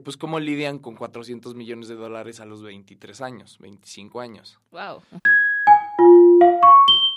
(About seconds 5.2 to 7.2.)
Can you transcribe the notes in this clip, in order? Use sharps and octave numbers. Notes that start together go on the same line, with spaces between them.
G#6
G#5
F4
F5
C#6
G7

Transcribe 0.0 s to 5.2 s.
pues cómo lidian con 400 millones de dólares a los 23 años, 25 años. Wow.